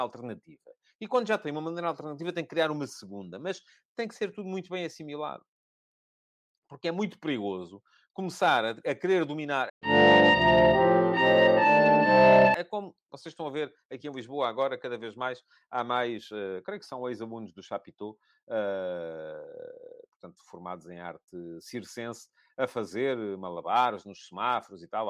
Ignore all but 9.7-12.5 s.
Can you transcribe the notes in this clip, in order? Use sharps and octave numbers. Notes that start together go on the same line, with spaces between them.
G2 D3 F3 A3 D4 A#5
D2 C3 F3
A2 F3 C4 G4
A2 F3 C4 D#4 G4 A#5
D#2 D#3 A3 D4 A5
C3 G3 C4 D#4 A5